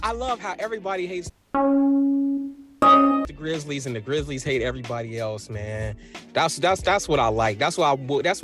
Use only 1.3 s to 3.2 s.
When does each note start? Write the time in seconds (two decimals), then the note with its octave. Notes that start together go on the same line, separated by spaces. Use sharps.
1.54 C#4
2.82 C#4 D#5